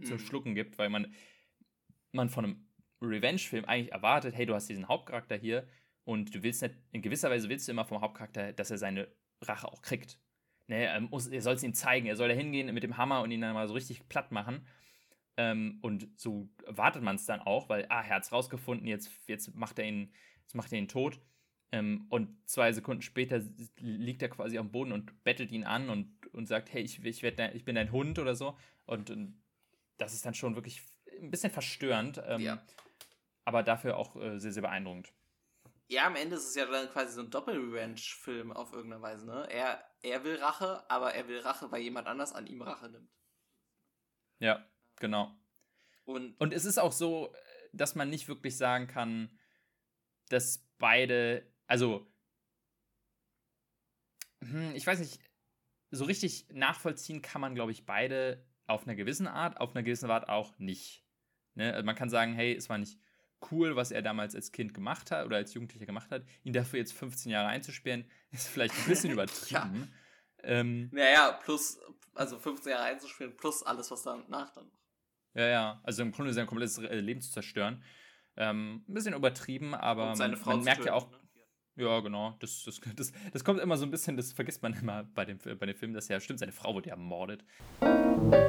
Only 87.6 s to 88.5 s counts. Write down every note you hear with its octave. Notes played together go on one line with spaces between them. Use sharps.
A#3 C4 C#4 D#4 E4
A#1 A2 D#3
G4 C#5 D5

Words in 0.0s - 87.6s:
zum Schlucken gibt, weil man, man von einem Revenge-Film eigentlich erwartet, hey, du hast diesen Hauptcharakter hier, und du willst nicht, in gewisser Weise willst du immer vom Hauptcharakter, dass er seine Rache auch kriegt. Ne, er, muss, er soll es ihm zeigen, er soll da hingehen mit dem Hammer und ihn dann mal so richtig platt machen. Ähm, und so wartet man es dann auch, weil, ah, er hat es rausgefunden, jetzt, jetzt macht er ihn, jetzt macht er ihn tot. Ähm, und zwei Sekunden später liegt er quasi am Boden und bettelt ihn an und, und sagt, hey, ich, ich, werd ich bin dein Hund oder so. Und, und das ist dann schon wirklich ein bisschen verstörend. Ähm, ja. Aber dafür auch äh, sehr, sehr beeindruckend. Ja, am Ende ist es ja dann quasi so ein Doppel-Revenge-Film auf irgendeine Weise, ne? Er, er will Rache, aber er will Rache, weil jemand anders an ihm Rache nimmt. Ja, genau. Und, und es ist auch so, dass man nicht wirklich sagen kann, dass beide, also, hm, ich weiß nicht, so richtig nachvollziehen kann man, glaube ich, beide auf einer gewissen Art, auf einer gewissen Art auch nicht. Ne? Also man kann sagen, hey, es war nicht cool, was er damals als Kind gemacht hat oder als Jugendlicher gemacht hat. Ihn dafür jetzt 15 Jahre einzusperren, ist vielleicht ein bisschen übertrieben. ja. Ähm, naja, plus, also 15 Jahre einzusperren, plus alles, was danach dann noch. Ja, ja, also im Grunde sein komplettes äh, Leben zu zerstören. Ähm, ein bisschen übertrieben, aber man, man merkt ja auch. Ne? Ja, genau. Das, das, das, das kommt immer so ein bisschen, das vergisst man immer bei dem, bei dem Film, dass ja stimmt, seine Frau wurde ja ermordet